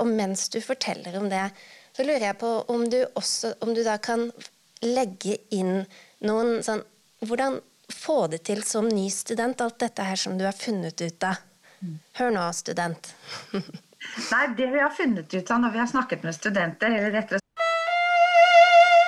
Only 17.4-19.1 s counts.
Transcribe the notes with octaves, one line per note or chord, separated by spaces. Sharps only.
E5
F5